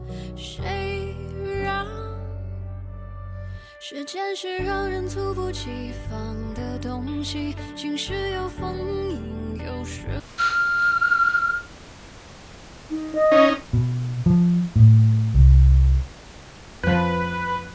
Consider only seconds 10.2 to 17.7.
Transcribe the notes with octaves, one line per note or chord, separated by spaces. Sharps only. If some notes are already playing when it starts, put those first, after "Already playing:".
F6
D#4
D#5
C#4 D#4
B2
F3
A2
C2
F2 F3 B4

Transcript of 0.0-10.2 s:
谁让？时间是让人猝不及防东西，晴时有风，阴有时